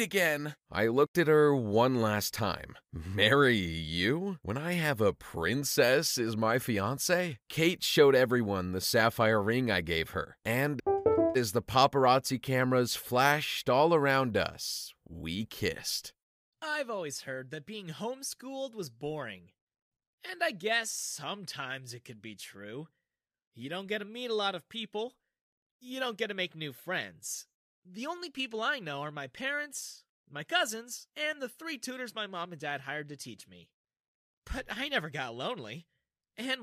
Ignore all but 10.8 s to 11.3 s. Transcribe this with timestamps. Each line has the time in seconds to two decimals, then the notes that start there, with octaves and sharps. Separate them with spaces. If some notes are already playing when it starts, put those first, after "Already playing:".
10.87 G4
11.06 A4
11.17 E4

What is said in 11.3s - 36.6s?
as the paparazzi cameras flashed all around us, we kissed. I've always heard that being homeschooled was boring. And I guess sometimes it could be true. You don't get to meet a lot of people. You don't get to make new friends. The only people I know are my parents, my cousins, and the three tutors my mom and dad hired to teach me. But I never got lonely. And